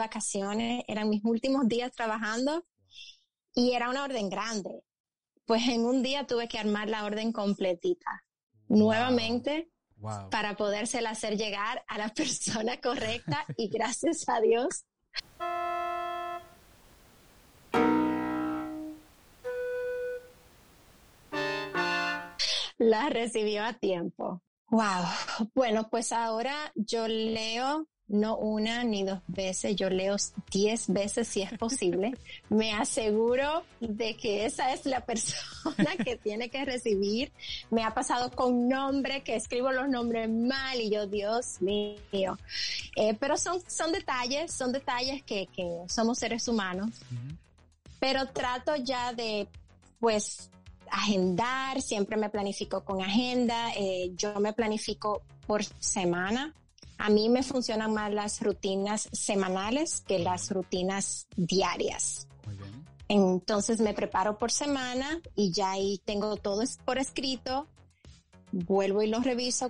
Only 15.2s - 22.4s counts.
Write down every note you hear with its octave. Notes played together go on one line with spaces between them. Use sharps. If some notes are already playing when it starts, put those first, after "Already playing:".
F4 E5
B1 B3 D#4 A#4
B4
D3 G#3 D#4 G4 D5 A5
F3 D4 F4 F5 A5 C#6